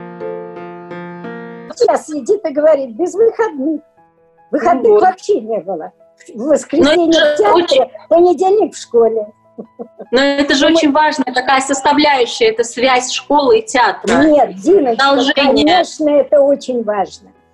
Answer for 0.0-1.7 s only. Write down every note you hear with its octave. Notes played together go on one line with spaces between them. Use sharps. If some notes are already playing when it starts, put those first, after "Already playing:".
Already playing: F3 A#3
F3 A4 C5
F3
F3
A#3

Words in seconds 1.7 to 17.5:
вот сейчас сидит и говорит, без выходных. Выходных вот. вообще не было. В воскресенье в театре, очень... понедельник в школе. Но это же очень важная такая составляющая, это связь школы и театра. Нет, Диночка, конечно, это очень важно.